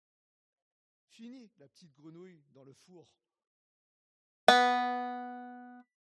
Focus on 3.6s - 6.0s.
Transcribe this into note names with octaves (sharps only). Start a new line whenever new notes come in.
B3 B4